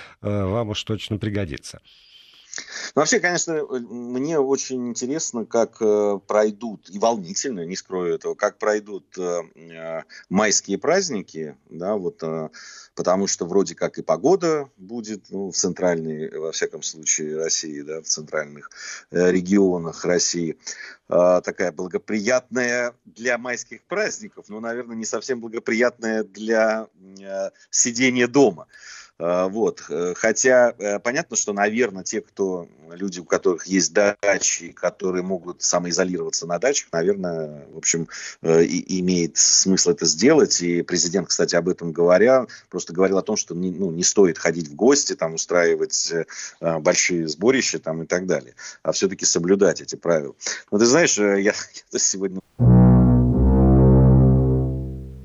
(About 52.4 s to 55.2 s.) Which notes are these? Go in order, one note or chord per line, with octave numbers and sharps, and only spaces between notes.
B1
C2